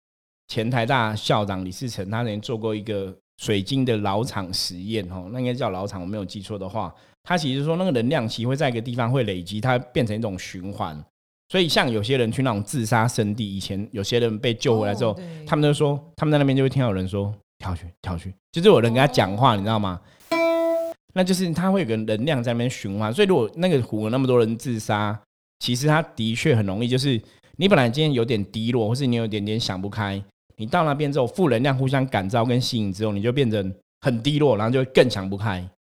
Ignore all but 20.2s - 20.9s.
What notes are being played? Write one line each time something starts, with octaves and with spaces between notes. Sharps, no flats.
E4